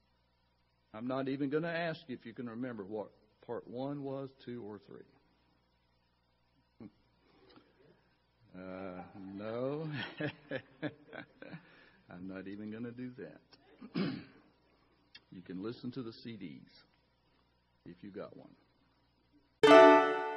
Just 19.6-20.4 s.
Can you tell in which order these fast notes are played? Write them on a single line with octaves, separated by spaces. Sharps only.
A4 D4 E5 F#4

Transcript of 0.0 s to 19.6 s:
I'm not even going to ask you if you can remember what part one was, two, or three. Uh, no. I'm not even going to do that. you can listen to the CDs if you got one.